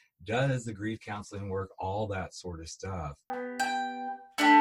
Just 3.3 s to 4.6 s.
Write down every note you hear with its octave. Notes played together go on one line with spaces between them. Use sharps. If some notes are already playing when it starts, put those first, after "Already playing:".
Already playing: B3 G4
G5
A3 D4 G4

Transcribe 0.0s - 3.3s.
does the grief counseling work, all that sort of stuff.